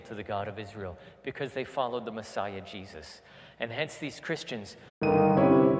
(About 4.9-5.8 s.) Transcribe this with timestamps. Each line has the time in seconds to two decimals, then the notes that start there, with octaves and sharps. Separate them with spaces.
5.02 G1 D3 D#3 D#7
5.37 C3 C#4 E4 C#5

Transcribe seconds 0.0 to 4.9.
to the God of Israel because they followed the Messiah Jesus. And hence, these Christians